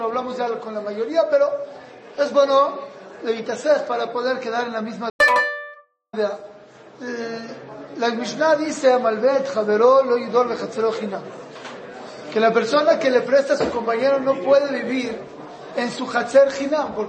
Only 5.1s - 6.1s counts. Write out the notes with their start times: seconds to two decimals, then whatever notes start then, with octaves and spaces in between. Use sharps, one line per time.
5.20 D5
5.28 B3
5.36 D5